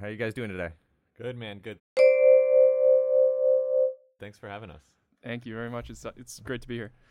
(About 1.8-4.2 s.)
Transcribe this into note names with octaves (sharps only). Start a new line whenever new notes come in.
C5 D5